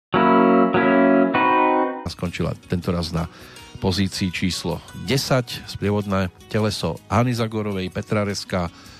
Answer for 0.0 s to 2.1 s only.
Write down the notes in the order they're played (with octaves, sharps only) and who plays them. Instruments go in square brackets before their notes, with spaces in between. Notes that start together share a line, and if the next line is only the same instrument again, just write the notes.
[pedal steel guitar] F#3 A#3 C#4 E4
F#3 A#3 C#4 E4
C4 D#4 F#4 B4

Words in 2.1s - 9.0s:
skončila tentoraz na pozícii číslo 10, sprievodné teleso Hany Zagorovej, Petra Reska,